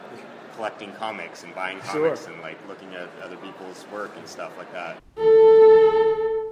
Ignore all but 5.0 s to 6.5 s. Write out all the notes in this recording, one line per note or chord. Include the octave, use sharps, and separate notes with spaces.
A4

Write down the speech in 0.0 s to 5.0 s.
collecting comics and buying Sure. comics and like looking at other people's work and stuff like that.